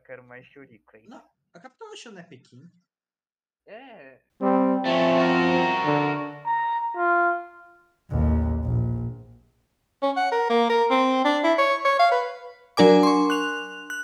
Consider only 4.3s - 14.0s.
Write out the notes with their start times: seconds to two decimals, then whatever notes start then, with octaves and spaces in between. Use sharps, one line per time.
4.41 G3 C4
4.86 F3 A3 C4 C#4
5.18 F#4 A#4
5.85 D3
6.46 A#5
6.97 F4
8.10 A1 D#2
8.64 A#1
10.02 C#4
10.17 F#5
10.32 A#4
10.49 A#3
10.69 A#4
10.90 C4
11.25 D4
11.44 E4
11.58 C#5
11.84 C#5
11.99 F5
12.11 B4
12.77 F#3 D4 A#4 G#5 D6
13.03 C6 C#6
13.30 F#6 F7
13.90 F#6